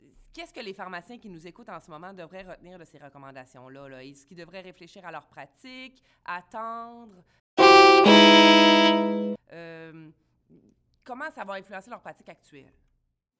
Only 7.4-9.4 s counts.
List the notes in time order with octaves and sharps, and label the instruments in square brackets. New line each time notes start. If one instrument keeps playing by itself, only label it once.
[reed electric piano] E4 F#4 C5 [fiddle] G4
[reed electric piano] G#3 B4 [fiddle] D#4 E4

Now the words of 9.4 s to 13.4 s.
Euh, comment ça va influencer leur pratique actuelle?